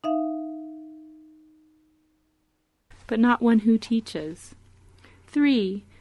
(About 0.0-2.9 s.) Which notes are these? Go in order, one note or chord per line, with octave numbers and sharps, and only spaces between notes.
D#4 E5 F5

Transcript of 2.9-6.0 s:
but not one who teaches. Three,